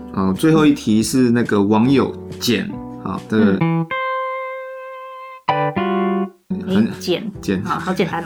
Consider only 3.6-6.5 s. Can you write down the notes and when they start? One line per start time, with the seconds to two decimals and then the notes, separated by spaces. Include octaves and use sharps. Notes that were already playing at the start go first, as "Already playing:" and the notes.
3.61 E3
3.91 C5
5.49 D3 B4 D5 G5 B5
5.76 G3 F4 F#4